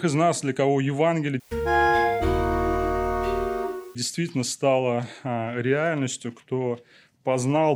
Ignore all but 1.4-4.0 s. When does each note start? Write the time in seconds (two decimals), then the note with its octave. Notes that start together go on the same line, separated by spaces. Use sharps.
1.51 D2 A#4
1.66 F4 G#5
1.94 G#2 F5
2.21 D#1 C3 A#3 D#4 E4 F#4
3.23 G4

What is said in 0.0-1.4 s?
из нас, для кого Евангелие